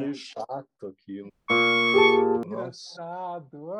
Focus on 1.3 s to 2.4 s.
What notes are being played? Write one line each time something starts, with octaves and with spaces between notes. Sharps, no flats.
A#2 C#6
G4 G#4 A5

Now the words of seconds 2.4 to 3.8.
Engraçado, nossa.